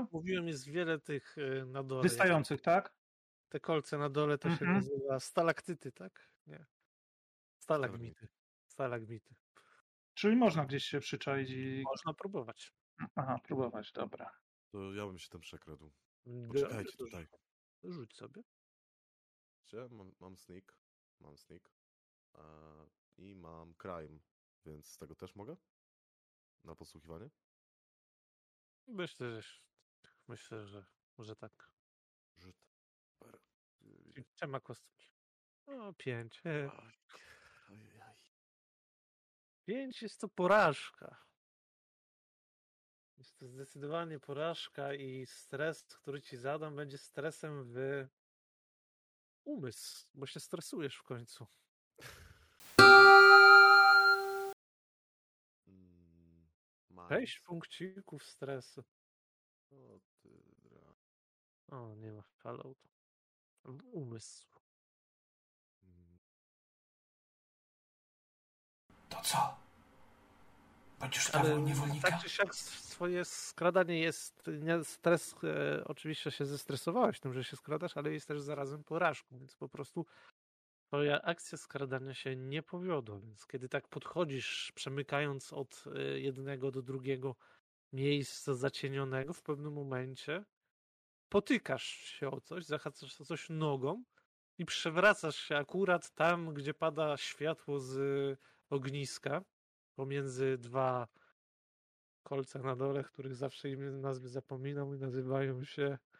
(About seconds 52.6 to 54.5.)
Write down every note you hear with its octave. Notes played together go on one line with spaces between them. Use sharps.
G4 G5 D#6 F6